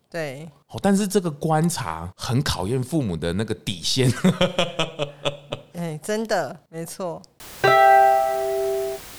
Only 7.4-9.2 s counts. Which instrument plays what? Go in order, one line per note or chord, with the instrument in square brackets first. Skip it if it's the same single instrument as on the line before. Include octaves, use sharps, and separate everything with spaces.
[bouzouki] G4 E5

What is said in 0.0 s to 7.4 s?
对，哦，但是这个观察很考验父母的那个底线。哎、真的没错。